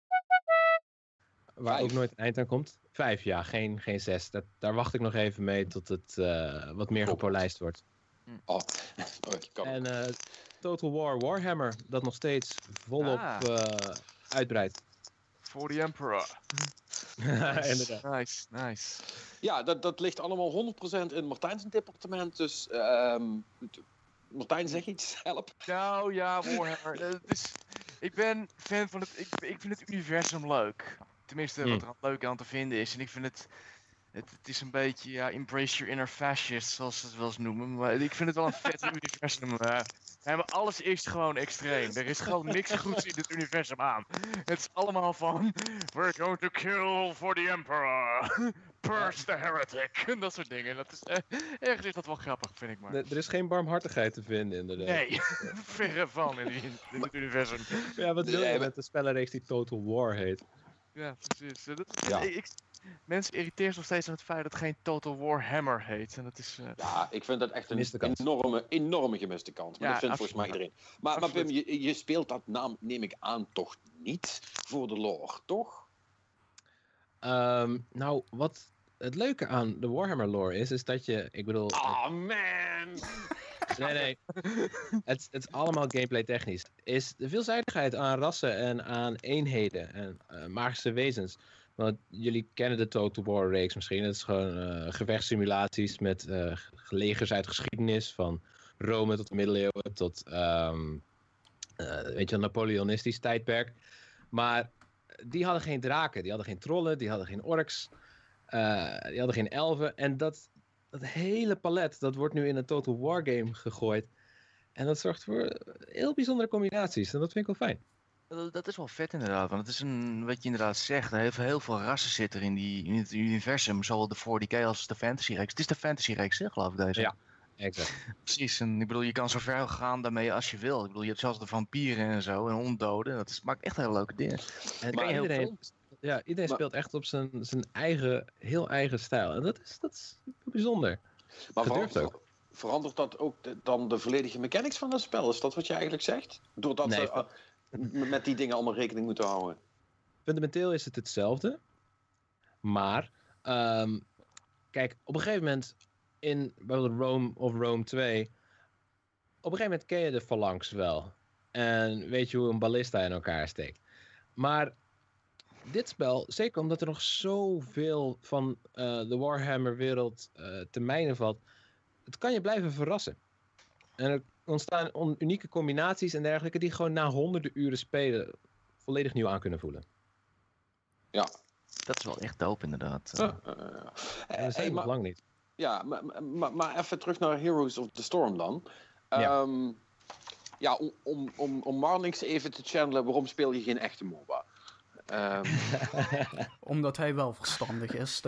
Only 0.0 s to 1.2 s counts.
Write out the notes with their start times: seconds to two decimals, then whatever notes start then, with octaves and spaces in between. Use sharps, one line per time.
0.11 F#5
0.30 F#5
0.48 E5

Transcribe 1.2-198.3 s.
Waar Vijf. ook nooit een eind aan komt. Vijf, ja, geen, geen zes. Dat, daar wacht ik nog even mee tot het uh, wat meer gepolijst wordt. Oh. oh en uh, Total War Warhammer, dat nog steeds volop ah. uh, uitbreidt. For the Emperor. Inderdaad. Nice, nice. Ja, dat, dat ligt allemaal 100% in Martijn's departement. Dus um, Martijn, zeg iets. Help. Nou ja, Warhammer. uh, is, ik ben fan van het. Ik, ik vind het universum leuk. Tenminste, hmm. wat er leuk aan te vinden is. En ik vind het het, het, is een beetje, ja, embrace your inner fascist, zoals ze het wel eens noemen. Maar ik vind het wel een vet universum. Ja, maar alles is gewoon extreem. Er is gewoon niks goeds in het universum aan. Het is allemaal van, we're going to kill for the emperor. Purge the heretic. Dat soort dingen. Dat is, eh, ergens is dat wel grappig, vind ik maar. Er is geen barmhartigheid te vinden, inderdaad. Nee, verre van in, het universum. Ja, wat wil je met de spellenreeks die Total War heet? Ja, precies. Dat, ja. Ik, mensen irriteren nog steeds aan het feit dat het geen Total War Hammer heet. En dat is, uh... Ja, ik vind dat echt een enorme, enorme gemiste kans. Maar ja, dat vindt volgens mij iedereen. Maar, maar Pim, je, je, speelt dat naam, neem ik aan, toch niet voor de lore, toch? Um, nou, wat het leuke aan de Warhammer lore is, is dat je, ik bedoel... Oh man! Nee, nee. het, is allemaal gameplay technisch. Is de veelzijdigheid aan rassen en aan eenheden en uh, magische wezens want jullie kennen de Total War reeks misschien. Het is gewoon uh, gevechtssimulaties met uh, legers uit geschiedenis. Van Rome tot de middeleeuwen tot um, weet je, Napoleonistisch tijdperk. Maar die hadden geen draken, die hadden geen trollen, die hadden geen orks. die hadden geen elfen. En dat, dat hele palet, dat wordt nu in een Total War game gegooid. En dat zorgt voor heel bijzondere combinaties. En dat vind ik wel fijn. Dat is wel vet inderdaad, want het is een, wat je inderdaad zegt, heel veel, heel veel rassen zitten in, die, in het universum, zowel de 40k als de fantasy-reeks. Het is de fantasy-reeks, geloof ik, deze. Ja, exact. Precies, en ik bedoel, je kan zo ver gaan daarmee als je wil. Ik bedoel, je hebt zelfs de vampieren en zo, en ondoden. Dat is, maakt echt hele leuke dingen. En maar iedereen, ja, iedereen speelt echt op zijn, zijn eigen, heel eigen stijl. En dat is, dat is bijzonder. Maar verandert, ook. verandert dat ook dan de volledige mechanics van het spel? Is dat wat je eigenlijk zegt? Doordat nee, ze, met die dingen allemaal rekening moeten houden. Fundamenteel is het hetzelfde. Maar, ehm, kijk, op een gegeven moment in bijvoorbeeld Rome of Rome 2, op een gegeven moment ken je de phalanx wel. En weet je hoe een ballista in elkaar steekt. maar dit spel, zeker omdat er nog zoveel van eh, de Warhammer-wereld uh, te mijnen valt, het kan je blijven verrassen. En er ontstaan on unieke combinaties en dergelijke die gewoon na honderden uren spelen volledig nieuw aan kunnen voelen. Ja. Dat is wel echt dope inderdaad. Uh, dat is nog lang niet. Ja, maar, maar, maar, even terug naar Heroes of the Storm dan. Ja, um, ja om, om, om, om Marnix even te channelen, waarom speel je geen echte MOBA? Um... Omdat hij wel verstandig is.